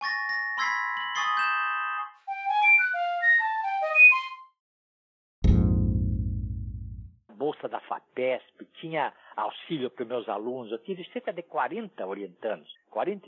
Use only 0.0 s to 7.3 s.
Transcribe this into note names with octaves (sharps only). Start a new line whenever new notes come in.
G#5 C#6 A6 A#6
A#6
B5 C6 E6 G#6 B6 C7
F#7
G#5 C#6 D#6 A6 C7 G7
G6 E7
G5
G#5
D7
F#6
F5
A#6
A5
G5
D#5
D#7
C6
A#1 F2 G#2